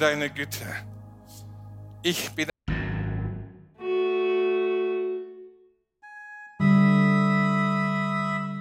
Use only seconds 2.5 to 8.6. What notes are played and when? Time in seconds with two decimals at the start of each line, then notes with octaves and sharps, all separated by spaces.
2.68 G#1 F#2 A#2 F#3
3.81 A3 F#4
6.03 G#5
6.60 D3 G3 E5 B5 D#6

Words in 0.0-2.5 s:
deine Güte. Ich bin